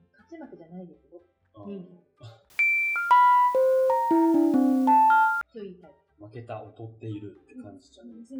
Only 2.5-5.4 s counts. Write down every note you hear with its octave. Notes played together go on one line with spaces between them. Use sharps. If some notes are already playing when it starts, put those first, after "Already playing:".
D7
F6
B5
C5
A#5
E4
D4
C4
A5
F6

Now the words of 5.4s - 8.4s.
と言いたい。負けた、劣っているって感じじゃないですか。